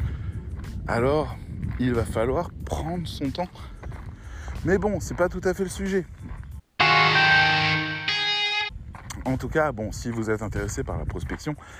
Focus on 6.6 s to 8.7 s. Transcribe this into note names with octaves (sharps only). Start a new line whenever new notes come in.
D#3 F4 F#4 G#4 A4
G5
G#4